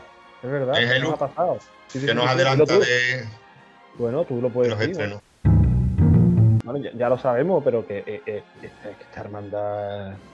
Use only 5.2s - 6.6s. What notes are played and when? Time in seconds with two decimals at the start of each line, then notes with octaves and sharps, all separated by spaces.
5.45 D2 G#2 E3
5.64 B1
5.98 E1 F#2 D#3 A#3
6.14 A#2 F3
6.37 A2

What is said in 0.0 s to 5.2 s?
Es verdad. Es ¿qué Helu. nos ha pasado? Sí, sí, Que nos adelanta de. Bueno, tú lo puedes decir.